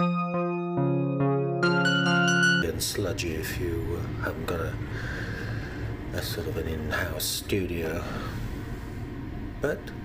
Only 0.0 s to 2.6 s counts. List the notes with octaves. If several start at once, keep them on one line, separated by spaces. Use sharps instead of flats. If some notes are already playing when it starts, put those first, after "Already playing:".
Already playing: F3 D#6
F3
C#3
C#3
F3 F6
F#6
F3 F6
F#6
F#6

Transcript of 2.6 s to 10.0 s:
and sludgy if you haven't got a, a sort of an in house studio. But